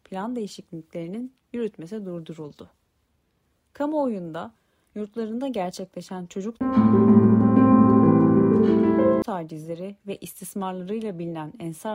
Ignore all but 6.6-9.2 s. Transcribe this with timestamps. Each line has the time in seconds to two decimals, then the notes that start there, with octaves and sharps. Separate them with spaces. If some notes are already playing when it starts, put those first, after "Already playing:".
6.61 C4
6.76 A2
6.93 G3
7.08 A2
7.24 G3
7.40 C4
7.56 C4
7.72 A2
7.88 G3
8.03 E3
8.20 E3
8.35 G3
8.51 A3
8.67 E4
8.83 E4
8.98 C5